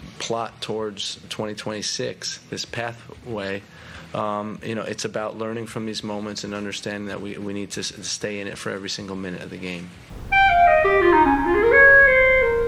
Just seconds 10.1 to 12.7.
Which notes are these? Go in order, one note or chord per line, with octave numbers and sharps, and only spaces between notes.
G5
F5
D#5
G4
F4
D#4
C#4
C#4
F4
G#4
A#4
C#5
C5
A#4